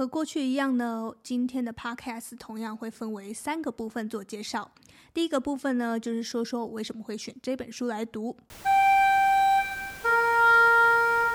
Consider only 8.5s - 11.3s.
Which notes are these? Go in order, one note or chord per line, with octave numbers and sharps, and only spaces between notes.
G5
A#4